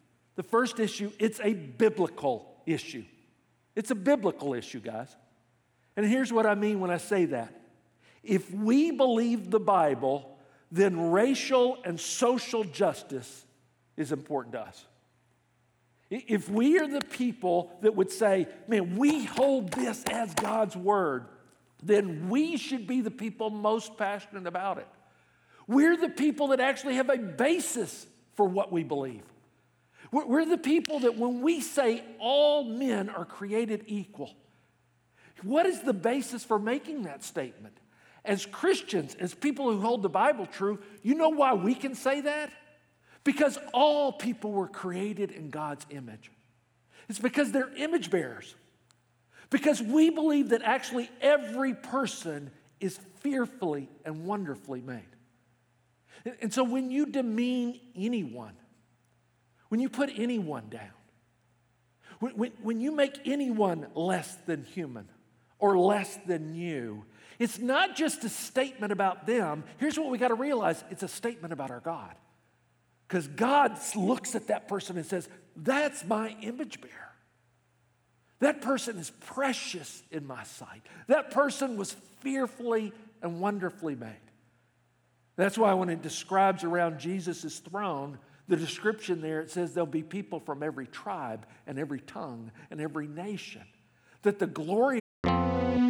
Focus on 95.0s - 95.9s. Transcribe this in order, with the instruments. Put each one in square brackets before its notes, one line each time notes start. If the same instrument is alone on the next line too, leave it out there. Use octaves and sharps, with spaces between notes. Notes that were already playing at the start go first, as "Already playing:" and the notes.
[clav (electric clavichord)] F2 F3 C4 [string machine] B3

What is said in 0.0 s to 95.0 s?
The first issue, it's a biblical issue. It's a biblical issue, guys. And here's what I mean when I say that. If we believe the Bible, then racial and social justice is important to us. If we are the people that would say, man, we hold this as God's word, then we should be the people most passionate about it. We're the people that actually have a basis for what we believe. We're the people that when we say all men are created equal, what is the basis for making that statement? As Christians, as people who hold the Bible true, you know why we can say that? Because all people were created in God's image. It's because they're image bearers. Because we believe that actually every person is fearfully and wonderfully made. And so when you demean anyone, when you put anyone down, when, when, when you make anyone less than human or less than you, it's not just a statement about them. Here's what we got to realize it's a statement about our God. Because God looks at that person and says, That's my image bearer. That person is precious in my sight. That person was fearfully and wonderfully made. That's why when it describes around Jesus' throne, the description there, it says there'll be people from every tribe and every tongue and every nation that the glory